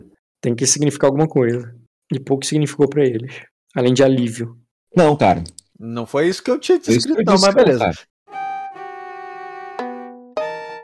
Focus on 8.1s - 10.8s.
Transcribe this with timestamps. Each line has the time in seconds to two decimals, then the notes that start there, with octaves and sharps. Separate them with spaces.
8.29 G#4 G5
8.73 F#4 G4
9.79 B3
10.37 A#4 D#5 A5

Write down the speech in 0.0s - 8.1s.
Tem que significar alguma coisa. E pouco significou pra eles. Além de alívio. Não, cara. Não foi isso que eu tinha Foi isso que escrito, eu não, mas beleza.